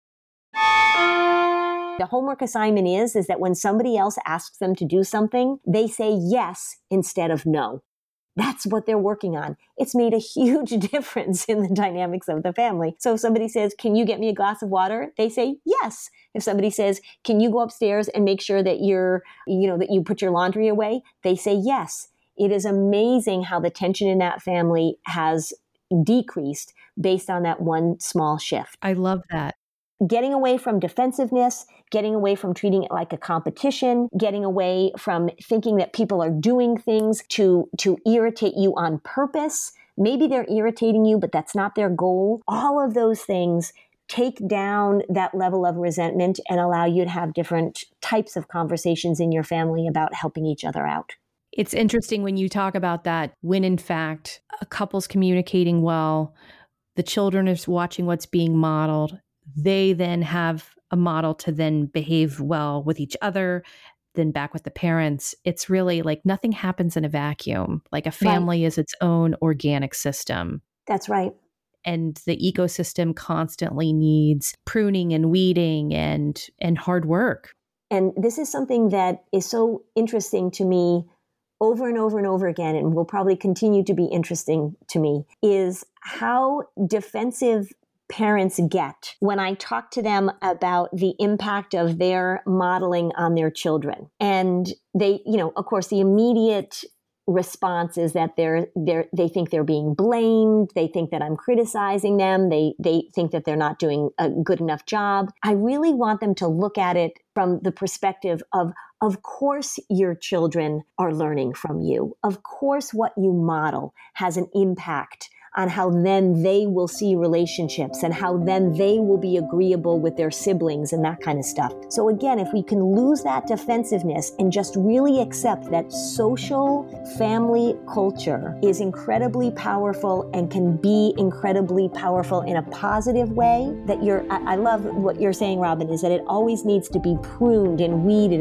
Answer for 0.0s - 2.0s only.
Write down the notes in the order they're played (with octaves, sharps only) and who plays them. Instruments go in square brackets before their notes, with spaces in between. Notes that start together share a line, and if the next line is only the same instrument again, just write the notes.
[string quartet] A5 C#6 D#6
F4